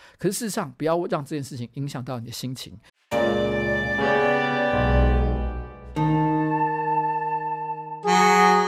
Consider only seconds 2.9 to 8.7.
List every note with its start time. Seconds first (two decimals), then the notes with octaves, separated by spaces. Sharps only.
3.11 C#2 A#2 D5 A#5
3.98 C#3 B3 G4
4.73 B1 G#2
5.96 D#3 A5
8.06 F#3 G#4 D#6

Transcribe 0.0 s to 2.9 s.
可是事实上，不要让这件事情影响到你的心情，